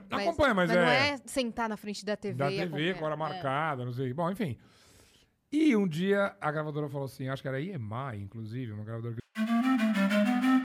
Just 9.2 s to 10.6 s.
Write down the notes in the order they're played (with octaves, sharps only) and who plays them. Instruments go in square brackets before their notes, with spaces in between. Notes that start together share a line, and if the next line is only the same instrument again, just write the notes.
[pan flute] A3
A#3
C4
A3
G3
G#3
B3
C4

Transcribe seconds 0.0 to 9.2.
Acompanha, mas não é- é sentar na frente da TV da TV, com hora marcada, não sei. Bom, enfim. E um dia a gravadora falou assim, acho que era EMI, inclusive, uma gravadora que